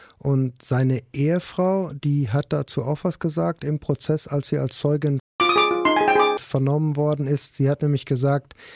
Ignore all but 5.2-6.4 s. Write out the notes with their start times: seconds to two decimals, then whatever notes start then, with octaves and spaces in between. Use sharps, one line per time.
5.40 F4 D6
5.49 D#6
5.56 G#4 D6
5.71 F4
5.85 D#4 C6
5.96 G#5
6.01 G#4
6.08 G5
6.16 G#4 D6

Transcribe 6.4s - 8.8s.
vernommen worden ist. Sie hat nämlich gesagt,